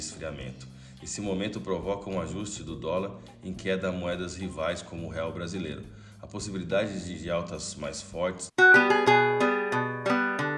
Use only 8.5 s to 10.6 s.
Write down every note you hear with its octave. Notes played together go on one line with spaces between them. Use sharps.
F#4
G3 B3 G4
G#4
B2 G#4
G3 B3
B2
G3 B3
D3